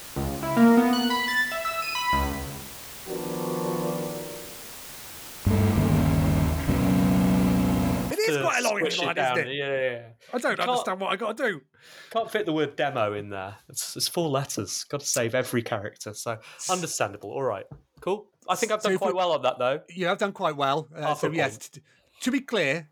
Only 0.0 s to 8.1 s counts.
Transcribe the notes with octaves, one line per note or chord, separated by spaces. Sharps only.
C#2
E4
A#3
B3
F#6
B5
A6
E5
E6
D#7
B5
C#2
D#3 F3 B3 D4 F#4 A#4
G2 A3
G1 D#2 C#3
F#1 C#2 F#2 B2